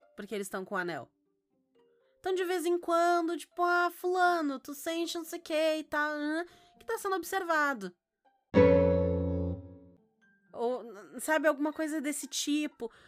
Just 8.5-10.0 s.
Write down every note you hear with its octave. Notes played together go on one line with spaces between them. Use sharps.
F2 C#4 A4 B4 C#5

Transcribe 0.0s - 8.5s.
Porque eles estão com o anel. Então, de vez em quando, tipo, ah, fulano, tu sente não sei o que e tal, que tá sendo observado.